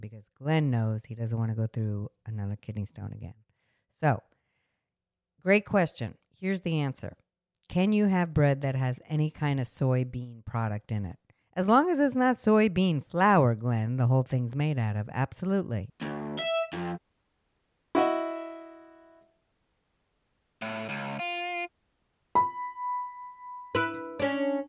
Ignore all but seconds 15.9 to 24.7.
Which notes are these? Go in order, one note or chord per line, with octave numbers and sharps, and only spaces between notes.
D2
E5
F2
E4 F#4 D#5 E5
A2
C#2
F4
B5
E4 B4
C#4 D4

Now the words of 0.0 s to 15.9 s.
because Glenn knows he doesn't want to go through another kidney stone again. So, great question. Here's the answer Can you have bread that has any kind of soybean product in it? As long as it's not soybean flour, Glenn, the whole thing's made out of. Absolutely.